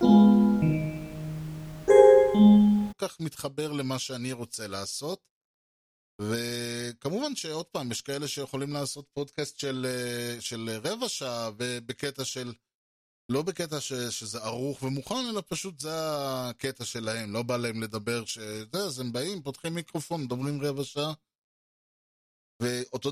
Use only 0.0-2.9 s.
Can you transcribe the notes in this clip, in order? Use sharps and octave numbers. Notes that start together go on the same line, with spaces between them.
G#3 B3 F4
D#3
G4 G#4 A#4 C5 G#5
G#3